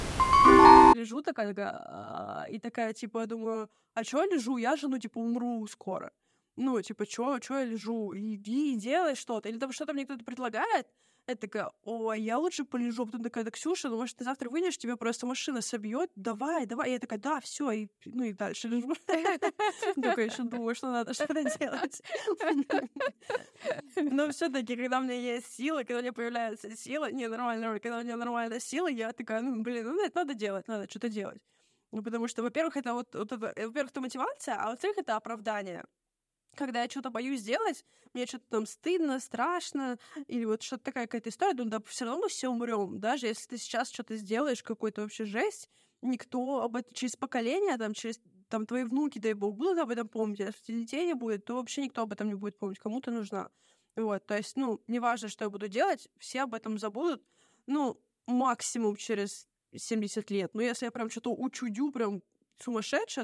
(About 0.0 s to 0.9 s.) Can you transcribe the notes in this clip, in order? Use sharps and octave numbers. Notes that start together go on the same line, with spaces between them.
C6
C#6
C4 E4 G4 C6 D6
A5
G#5 A#5
C6